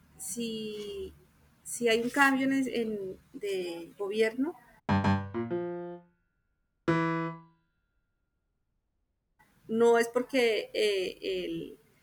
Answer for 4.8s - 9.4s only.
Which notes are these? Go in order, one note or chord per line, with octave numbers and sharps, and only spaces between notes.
G2
G2
A#2
F3
E3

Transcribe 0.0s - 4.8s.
si, si, hay un cambio en, de gobierno,